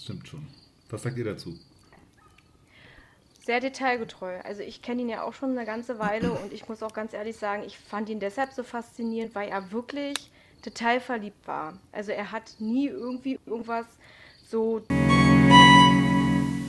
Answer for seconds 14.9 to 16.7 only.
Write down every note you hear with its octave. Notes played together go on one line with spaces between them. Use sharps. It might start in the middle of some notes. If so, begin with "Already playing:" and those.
Already playing: D#2 C#3 F#3 C#4
C#6
B5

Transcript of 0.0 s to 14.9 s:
stimmt schon. Was sagt ihr dazu? Sehr detailgetreu. Also ich kenne ihn ja auch schon eine ganze Weile und ich muss auch ganz ehrlich sagen, ich fand ihn deshalb so faszinierend, weil er wirklich detailverliebt war. Also er hat nie irgendwie irgendwas so